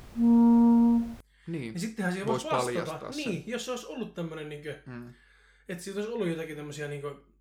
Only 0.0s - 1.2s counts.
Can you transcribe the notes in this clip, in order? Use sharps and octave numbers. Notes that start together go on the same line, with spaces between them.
A#3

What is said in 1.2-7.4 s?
Niin. Niin sittenhän siihen Vois voisi vastata. Niin, jos se olisi ollut tämmöinen, niin kuin, Hmm. että siitä olisi ollut jotakin tämmöisiä niin kuin,